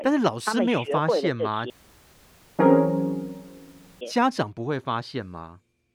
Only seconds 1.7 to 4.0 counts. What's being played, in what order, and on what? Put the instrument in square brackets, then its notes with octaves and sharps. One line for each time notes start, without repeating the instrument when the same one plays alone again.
[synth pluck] E3 F#3 C4 C#4 G#4 A#4